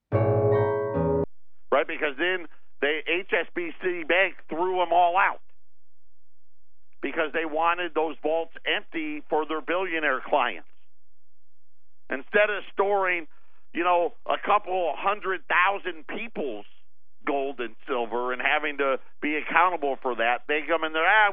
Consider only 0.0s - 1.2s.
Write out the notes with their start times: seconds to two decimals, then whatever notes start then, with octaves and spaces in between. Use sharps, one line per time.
0.12 G#1 A#2 E4 C#5
0.52 A#5 B5 C#6 G6
0.94 E2 B3 C#4